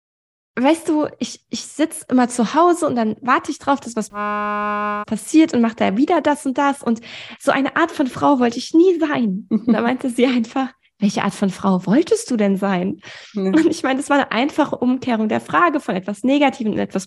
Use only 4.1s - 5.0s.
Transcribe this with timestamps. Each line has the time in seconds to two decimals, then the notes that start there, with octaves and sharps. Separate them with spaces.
4.13 G#3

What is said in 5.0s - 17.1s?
passiert und mache da wieder das und das. Und so eine Art von Frau wollte ich nie sein. Und da meinte sie einfach, welche Art von Frau wolltest du denn sein? Ja. Und ich meine, das war eine einfache Umkehrung der Frage von etwas Negativem in etwas